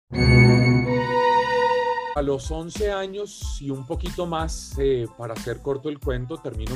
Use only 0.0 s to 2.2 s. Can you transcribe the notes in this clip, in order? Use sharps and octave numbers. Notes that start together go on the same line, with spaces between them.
C#2 B2 C#7
B4 A#5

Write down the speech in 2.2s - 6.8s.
a los 11 años y un poquito más, eh, para hacer corto el cuento, termino